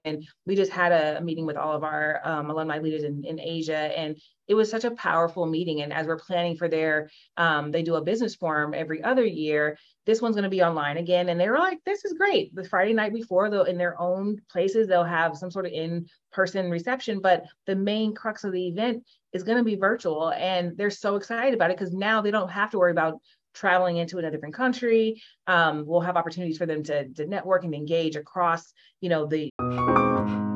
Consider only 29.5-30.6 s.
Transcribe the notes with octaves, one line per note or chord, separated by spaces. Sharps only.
B2 D#6
C#6
G#3 C4 D#4
D6
G#2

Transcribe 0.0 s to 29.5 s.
And we just had a, meeting with all of our um, alumni leaders in, in Asia. And it was such a powerful meeting. And as we're planning for their, um, they do a business forum every other year. This one's going to be online again. And they were like, this is great. The Friday night before, though, in their own places, they'll have some sort of in person reception. But the main crux of the event is going to be virtual. And they're so excited about it because now they don't have to worry about traveling into a different country. Um, we'll have opportunities for them to, to network and engage across, you know, the